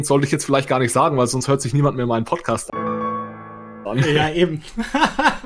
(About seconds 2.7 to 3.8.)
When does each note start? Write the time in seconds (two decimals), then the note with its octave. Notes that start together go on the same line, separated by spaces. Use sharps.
2.73 A2 E3 C#6
2.87 D6
3.01 C#6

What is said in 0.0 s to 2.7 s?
Sollte ich jetzt vielleicht gar nicht sagen, weil sonst hört sich niemand mehr meinen Podcast